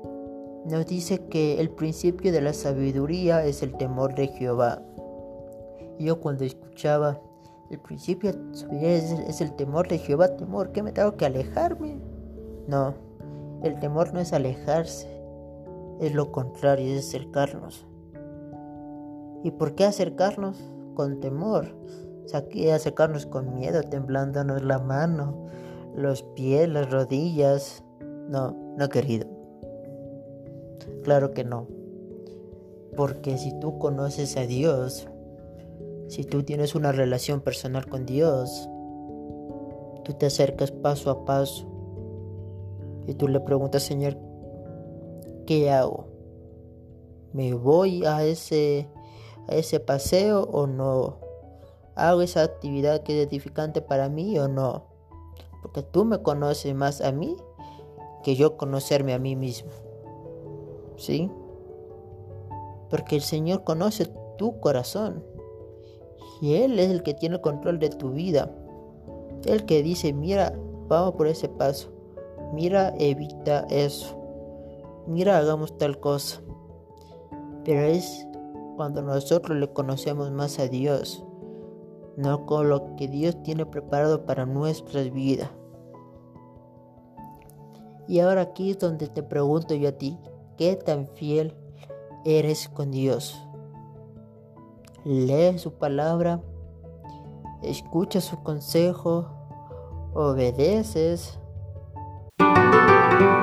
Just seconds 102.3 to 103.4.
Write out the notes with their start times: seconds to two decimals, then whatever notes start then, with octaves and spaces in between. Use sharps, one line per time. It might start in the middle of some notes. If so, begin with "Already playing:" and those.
102.39 G3 D4
102.55 B2 F#4
102.72 B3 A4
102.88 B3 G4
103.04 B3
103.11 F#4
103.20 G3